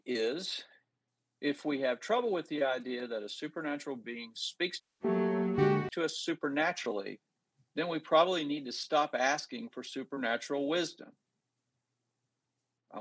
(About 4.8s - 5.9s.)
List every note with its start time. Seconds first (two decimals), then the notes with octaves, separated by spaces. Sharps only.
5.04 F#3 A3 A#3 G4
5.58 D3 G#3 F#4 G4